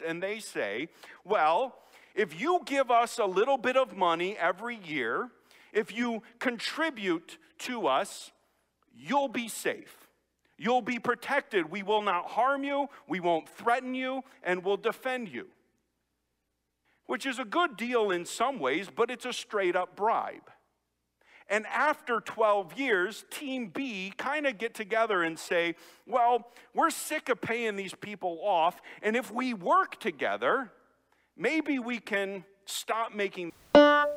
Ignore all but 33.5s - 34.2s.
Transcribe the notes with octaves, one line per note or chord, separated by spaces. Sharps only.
D4